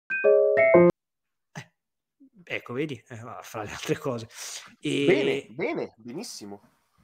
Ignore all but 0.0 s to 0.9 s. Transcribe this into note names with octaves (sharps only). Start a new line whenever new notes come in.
G6 D#7
G#4 C#5 D#5
E5 A#6 C7 C#7
F3 C5